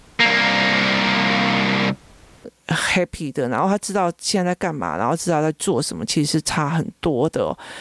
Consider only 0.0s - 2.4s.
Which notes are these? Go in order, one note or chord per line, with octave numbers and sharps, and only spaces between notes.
C2 A#3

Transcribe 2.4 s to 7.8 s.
happy 的？然后他知道现在在干嘛，然后知道在做什么，其实是差很多的。